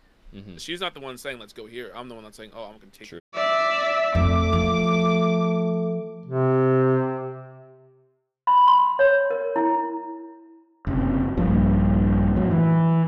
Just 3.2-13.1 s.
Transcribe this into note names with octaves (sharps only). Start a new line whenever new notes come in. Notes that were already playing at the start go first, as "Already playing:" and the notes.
D5 E5
F2 A3 D6
F3
C3
B5
C6
C#5
A#4
E4
F#1 C3
A#1 G2 A#2
F#2 A2 F#3
E3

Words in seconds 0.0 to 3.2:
mhm, She's not the one saying let's go here. I'm the one that's saying, oh, I'm gonna take True.